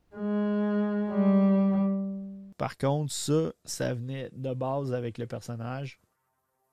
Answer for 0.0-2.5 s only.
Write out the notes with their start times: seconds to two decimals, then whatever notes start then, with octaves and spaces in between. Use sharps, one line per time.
0.16 G#3
1.09 G3